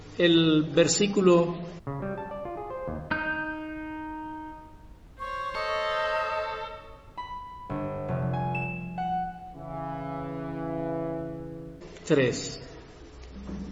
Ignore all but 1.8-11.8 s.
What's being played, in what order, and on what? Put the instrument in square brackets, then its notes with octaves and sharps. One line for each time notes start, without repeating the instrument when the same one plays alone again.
[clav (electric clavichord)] C#3
G3
A5
D5
F4
G#4
C5
D#2
[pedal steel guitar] D#4 G6
[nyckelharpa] C5 C#5 [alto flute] C#6
[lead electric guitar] A4 [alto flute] D#5
[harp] B5
G1
F1
G#5
E7
F#5
[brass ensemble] C#3 E3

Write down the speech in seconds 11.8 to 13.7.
3